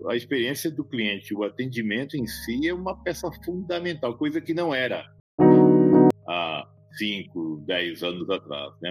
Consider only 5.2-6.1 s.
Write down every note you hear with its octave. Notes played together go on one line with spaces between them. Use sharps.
D3 F#3 B3 D#4
D3 F#3 B3 D#4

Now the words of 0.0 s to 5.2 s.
A experiência do cliente, o atendimento em si é uma peça fundamental, coisa que não era